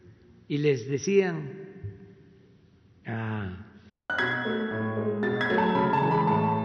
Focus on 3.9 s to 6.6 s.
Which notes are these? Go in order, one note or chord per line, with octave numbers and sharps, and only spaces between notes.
F#6
B2 G#6
A3
A2
G#3
B2 A6
G#6
F#3 A3
A5
C#3 B5
A5
E3 G#3
B5
A2 A5